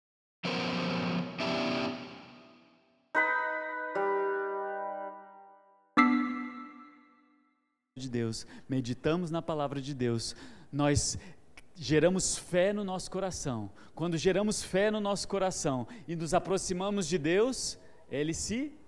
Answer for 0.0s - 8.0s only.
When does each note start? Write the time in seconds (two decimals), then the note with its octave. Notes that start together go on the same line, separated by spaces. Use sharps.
0.45 F3 F#3 B3 C#4 A#4 C5
1.40 B3 C#4 D4 E4 G4 E5
3.15 D#4 B4 B5
3.95 G3
5.97 B3 D4 D6 E6 B6 C7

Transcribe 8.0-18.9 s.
de Deus, meditamos na palavra de Deus, nós geramos fé no nosso coração. Quando geramos fé no nosso coração e nos aproximamos de Deus, ele se